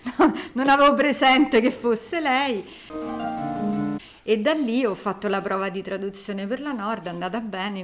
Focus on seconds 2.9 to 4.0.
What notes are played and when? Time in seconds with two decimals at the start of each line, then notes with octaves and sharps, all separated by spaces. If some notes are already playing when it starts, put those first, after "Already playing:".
Already playing: D#4 A#4 C5 D#5
3.01 A#2
3.09 G5
3.19 F3 F5
3.37 D3
3.55 G#3
3.73 D3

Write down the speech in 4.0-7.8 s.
e da lì ho fatto la prova di traduzione per la Nord, è andata bene,